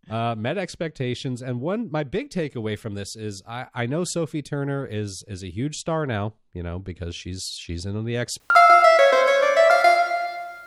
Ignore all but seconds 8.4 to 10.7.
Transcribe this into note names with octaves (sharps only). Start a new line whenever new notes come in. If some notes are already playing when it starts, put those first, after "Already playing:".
F6
F5 E6
F5
E5
C#5
C5
C#5
D5
E5
F5 F6
F5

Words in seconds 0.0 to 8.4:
Uh, met expectations, and one my big takeaway from this is I, I know Sophie Turner is is a huge star now, you know, because she's she's in the X